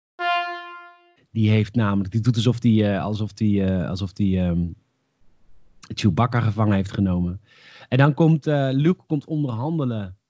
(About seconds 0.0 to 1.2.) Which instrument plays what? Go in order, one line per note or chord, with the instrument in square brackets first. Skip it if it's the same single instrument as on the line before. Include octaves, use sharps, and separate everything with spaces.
[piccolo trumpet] F4